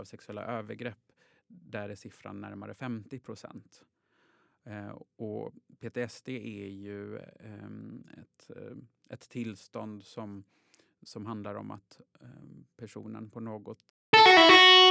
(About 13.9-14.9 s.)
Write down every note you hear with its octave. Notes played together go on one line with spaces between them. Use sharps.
A4
F#4
E4
F#4